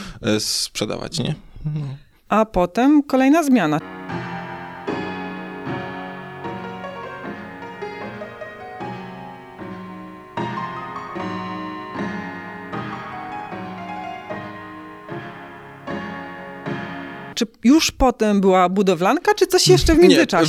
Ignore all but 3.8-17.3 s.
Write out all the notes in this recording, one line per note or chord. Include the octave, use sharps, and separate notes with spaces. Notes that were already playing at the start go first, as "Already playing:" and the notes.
Already playing: F#2 D#3 F#3 A#4
F2 C3 F3
F#2 D#3 F#3 G#4
F#2 C#3 F#3
A#2 F#3 A#4
A#4
C#5
A#4
C5
F#2 F3 G#3
A#4
G#4
A#2 G#3 C5
D#5
D#5
F#5
C3 F#3 G#5
G#2 F#3
C3 F3 G#3 A#5
C6
D#6
C#6
G#2 F#3
F#2 F3 G#3
F2 C3 D#3 G#3 D#6
C#6
F#5
G#5
G#2 F#3 F#5
F5
G#5
F#5
F5
G#2 D#3 G#3 D#5
F2 C#3 F3 G#3
F#2 F3 G#3 C#5
F#2 C#3 F3 G#3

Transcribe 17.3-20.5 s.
Czy już potem była budowlanka, czy coś jeszcze w międzyczasie?